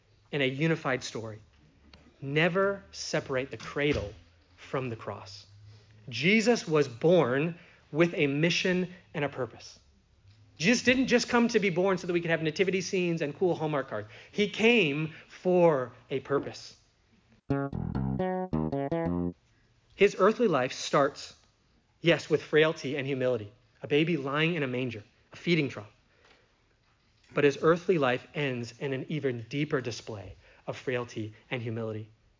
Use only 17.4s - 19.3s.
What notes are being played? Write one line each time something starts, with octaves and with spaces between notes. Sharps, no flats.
C#3
E1
C2
F#3
D#2
C#3
E3
F2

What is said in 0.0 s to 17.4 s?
in a unified story. Never separate the cradle from the cross. Jesus was born with a mission and a purpose. Jesus didn't just come to be born so that we could have nativity scenes and cool Hallmark cards. He came for a purpose.